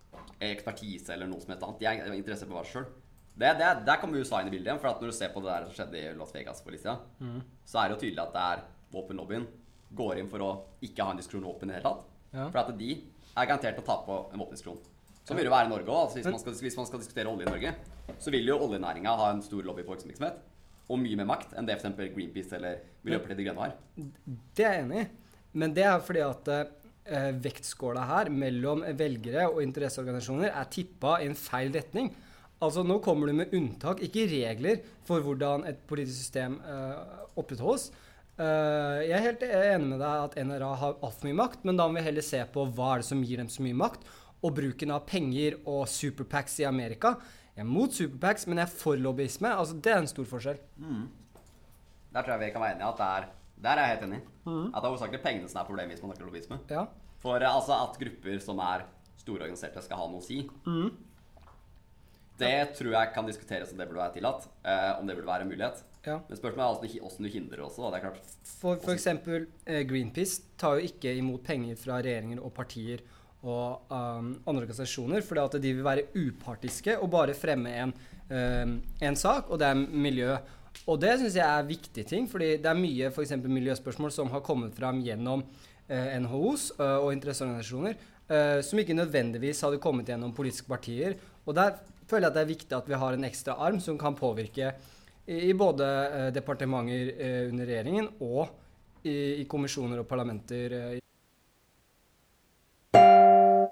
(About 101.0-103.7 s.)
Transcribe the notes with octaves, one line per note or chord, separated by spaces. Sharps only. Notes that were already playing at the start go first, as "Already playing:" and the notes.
G3 F5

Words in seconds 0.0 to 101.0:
ekspertise eller noe som helst annet. De er interessert i å bevare seg sjøl. Det, det, der kommer USA inn i bildet igjen. For at når du ser på det der som skjedde i Las Vegas for litt siden, så er det jo tydelig at det er våpenlobbyen går inn for å ikke ha en diskusjon om våpen i det hele tatt. Ja. For at de er garantert å tape på en våpendiskusjon. Sånn vil det være i Norge òg. Altså, hvis, man skal- hvis man skal diskutere olje i Norge, så vil jo oljenæringa ha en stor lobby på virksomhet. Og mye mer makt enn det f.eks. Greenpeace eller Miljøpartiet De Grønne har. Det er jeg enig i. Men det er fordi at eh, vektskåla her mellom velgere og interesseorganisasjoner er tippa i en feil retning. Altså Nå kommer du med unntak, ikke regler, for hvordan et politisk system uh, opprettholdes. Uh, jeg er helt enig med deg at NRA har altfor mye makt, men da må vi heller se på hva er det som gir dem så mye makt. Og bruken av penger og superpacks i Amerika. Jeg er mot superpacks, men jeg er for lobbyisme. Altså Det er en stor forskjell. Der tror jeg vi kan være enige at det er Der er jeg helt enig. At det er hovedsakelig pengene som er problemet hvis man snakker lobbyisme. Ja. For altså at grupper som er store organiserte, skal ha noe å si. Det tror jeg kan diskuteres om det burde være tillatt. Eh, om det burde være en mulighet. ja. Men spørsmålet er hvordan du- du hindrer også. Da. Det er klart. For, for eksempel eh, Greenpeace tar jo ikke imot penger fra regjeringer og partier og um, andre organisasjoner, fordi at de vil være upartiske og bare fremme en, um, en sak, og det er miljø. Og det syns jeg er viktige ting, fordi det er mye for miljøspørsmål som har kommet fram gjennom uh, NHOs uh, og interesseorganisasjoner, eh, som ikke nødvendigvis hadde kommet gjennom politiske partier. Og der føler jeg at det er viktig at vi har en ekstra arm som kan påvirke i, i både uh, departementer uh, under regjeringen og i, i kommisjoner og parlamenter